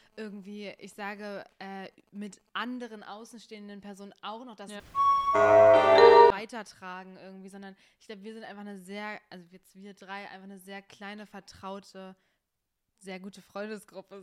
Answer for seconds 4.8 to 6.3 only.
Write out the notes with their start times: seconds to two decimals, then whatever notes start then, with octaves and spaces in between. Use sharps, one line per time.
4.95 C#6
5.34 G#2 E5
5.72 A3 D4 G4
5.95 G#4 A#4 A#5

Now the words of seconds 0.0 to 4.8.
irgendwie, ich sage, äh, mit anderen außenstehenden Personen auch noch das Ja.